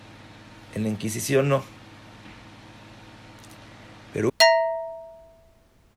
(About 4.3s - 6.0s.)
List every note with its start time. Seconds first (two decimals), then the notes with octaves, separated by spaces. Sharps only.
4.40 E5 A#5 A#6